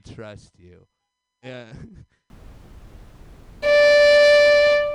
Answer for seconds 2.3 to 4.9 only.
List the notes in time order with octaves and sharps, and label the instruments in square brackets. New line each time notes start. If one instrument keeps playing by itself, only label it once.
[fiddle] D5